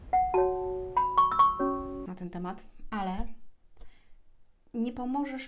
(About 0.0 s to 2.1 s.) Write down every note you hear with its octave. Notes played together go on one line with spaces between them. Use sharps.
F#5
F#4 C#5 A5
B5
C#6
E6
C#6
C#4 F#4 C#5